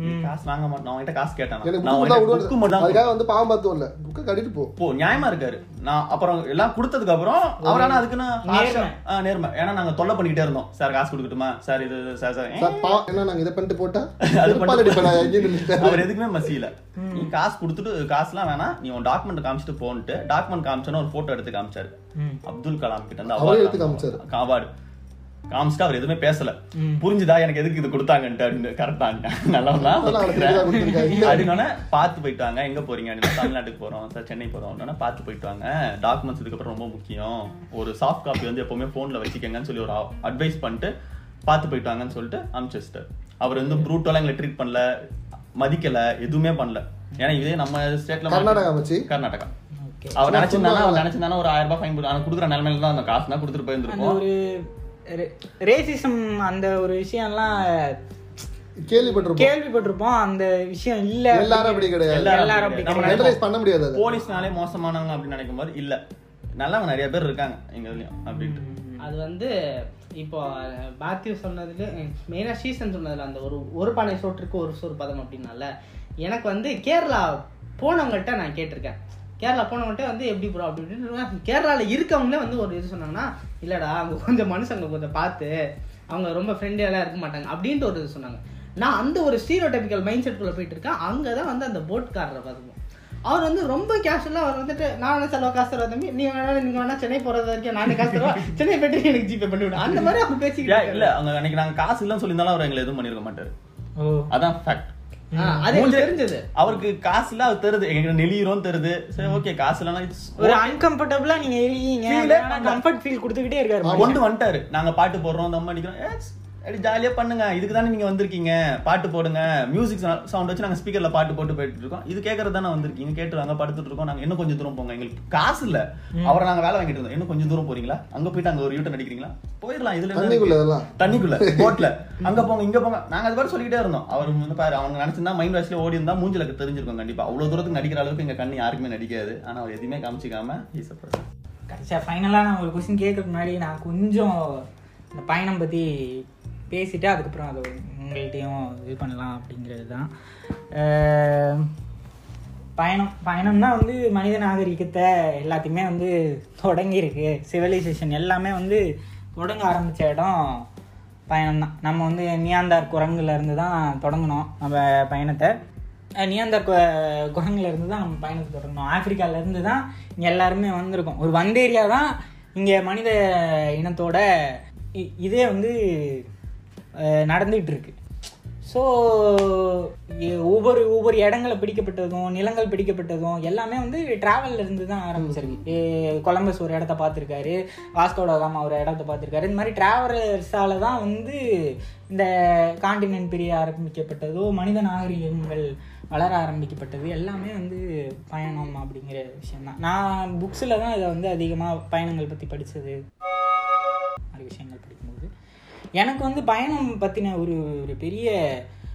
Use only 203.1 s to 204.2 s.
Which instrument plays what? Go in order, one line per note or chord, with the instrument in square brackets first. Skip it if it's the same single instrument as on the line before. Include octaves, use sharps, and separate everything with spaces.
[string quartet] C#5 [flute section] F#5 D#6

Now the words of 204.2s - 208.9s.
மாதிரி விஷயங்கள் படிக்கும்போது எனக்கு வந்து பயணம் பற்றின ஒரு ஒரு பெரிய